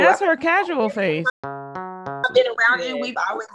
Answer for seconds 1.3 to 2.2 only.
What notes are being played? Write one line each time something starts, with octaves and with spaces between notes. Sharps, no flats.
C#3
F#3
C#3